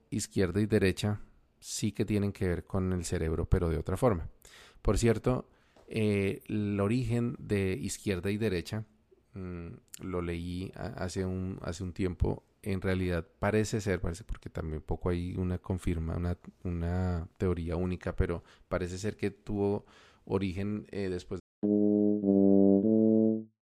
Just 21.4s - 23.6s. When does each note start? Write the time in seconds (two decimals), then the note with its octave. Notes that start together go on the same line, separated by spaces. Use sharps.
21.63 G#2
22.23 G2
22.83 A2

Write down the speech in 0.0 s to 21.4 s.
izquierda y derecha sí que tienen que ver con el cerebro, pero de otra forma. Por cierto, eh, el origen de izquierda y derecha mm, lo leí hace un, hace un tiempo en realidad parece ser, parece porque también poco hay una confirma, una, una teoría única, pero parece ser que tuvo origen eh, después